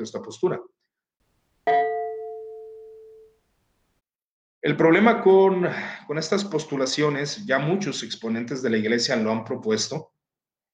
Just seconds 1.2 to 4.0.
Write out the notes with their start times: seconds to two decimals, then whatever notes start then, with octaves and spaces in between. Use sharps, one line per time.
1.67 A4 F5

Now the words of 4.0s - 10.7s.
El problema con, estas postulaciones, ya muchos exponentes de la iglesia lo han propuesto